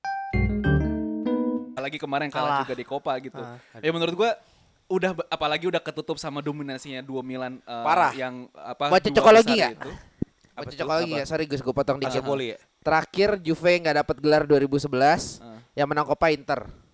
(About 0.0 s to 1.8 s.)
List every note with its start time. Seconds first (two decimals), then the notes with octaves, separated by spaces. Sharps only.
0.05 G5
0.33 B1 G2 G#3 F#4 C7
0.50 G#3
0.64 D2 D3 F#3 C#4 G4 G6
0.81 A3 D#4
1.26 A#3 B3 D#4 B4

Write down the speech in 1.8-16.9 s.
Apalagi kemarin kalah, Kalah. juga di Copa gitu. Ah. Ya menurut gue udah apalagi udah ketutup sama dominasinya dua Milan eh, Parah. yang apa Mau dua cocok lagi itu. Mau cocok lagi Apa? ya? Sorry Gus, gue potong dikit. Calciopoli ya? Terakhir Juve nggak dapat gelar 2011, Ah. yang menang Copa Inter.